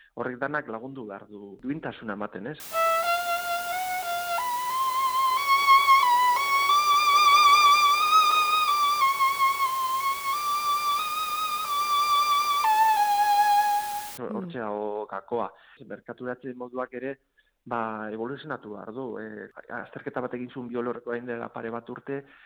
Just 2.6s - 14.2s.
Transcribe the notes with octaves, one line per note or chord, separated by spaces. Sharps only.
E5
F5
F#5
F5
B5
C6
C#6
B5
C#6
D6
D#6
D#6
D6
C#6
C6
C#6
D6
D#6
D6
A5
G#5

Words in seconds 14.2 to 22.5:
Hortzea mm. gakoa. Merkaturatze moduak ere ba, evoluzionatu behar du. E, azterketa bat egin zuen biolorreko hain dela pare bat urte,